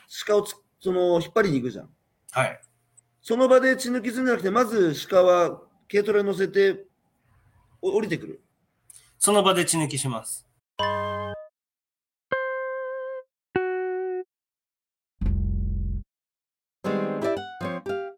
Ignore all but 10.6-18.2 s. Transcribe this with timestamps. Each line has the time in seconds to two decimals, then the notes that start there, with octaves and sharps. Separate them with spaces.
10.79 G2 G#4 D#5 B5 C6 G6 A6
12.32 C5
13.56 F#4
15.21 F1 C2
16.84 D#3 G3 G#3 B3 C4
17.22 E4 G4 A#4 C#5 D5 E5
17.37 F#5
17.61 F3 C4 C#5
17.86 G4 F5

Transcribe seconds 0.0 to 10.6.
鹿をつ、その、引っ張りに行くじゃん。はい。その場で血抜きするんじゃなくて、まず鹿は軽トラに乗せて、お降りてくる。その場で血抜きします。